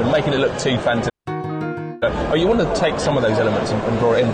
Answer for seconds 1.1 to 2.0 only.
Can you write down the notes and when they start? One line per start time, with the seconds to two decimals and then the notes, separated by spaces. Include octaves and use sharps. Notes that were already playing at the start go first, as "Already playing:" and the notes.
1.27 D#3 F#4
1.44 D#3
1.49 D#4
1.61 A#3 F4
1.77 D#3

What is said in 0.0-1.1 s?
and making it look too fancy.